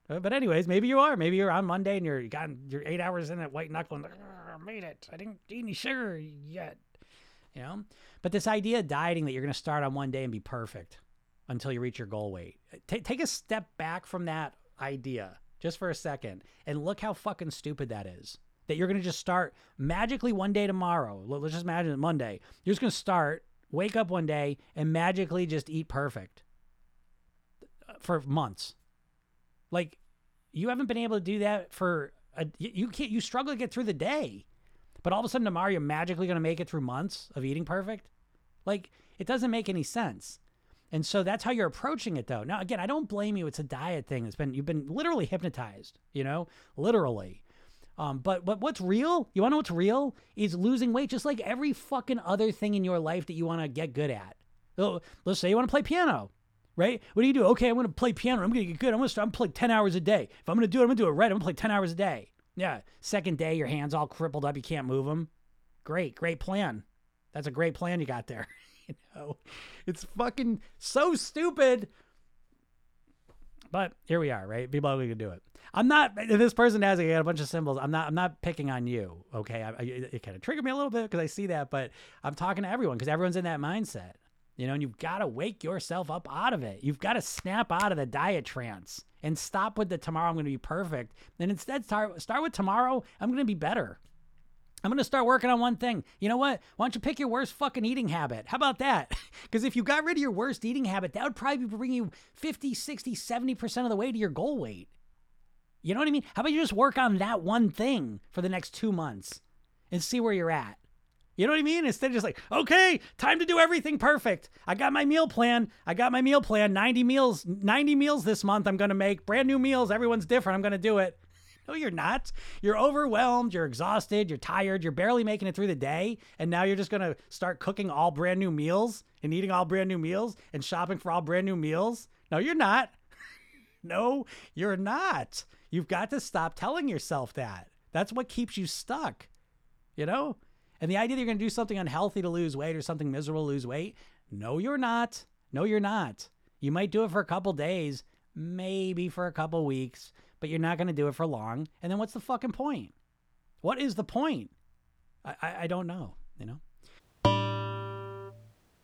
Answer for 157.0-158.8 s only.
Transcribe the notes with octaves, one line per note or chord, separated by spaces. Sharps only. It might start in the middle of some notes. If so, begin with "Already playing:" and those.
A2 G3 D4